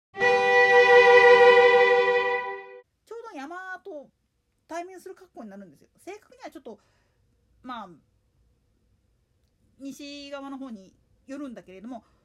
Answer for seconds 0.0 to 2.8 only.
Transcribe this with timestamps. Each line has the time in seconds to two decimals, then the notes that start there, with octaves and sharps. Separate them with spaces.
0.17 G4 B4